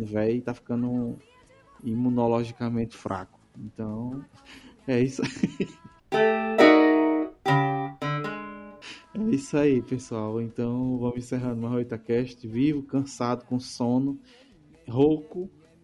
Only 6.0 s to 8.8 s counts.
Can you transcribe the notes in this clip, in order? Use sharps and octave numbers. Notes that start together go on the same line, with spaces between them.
A3 G4
D#4 F#4 G#4 A#4 D5 E5
C#3 G4
D3
G#3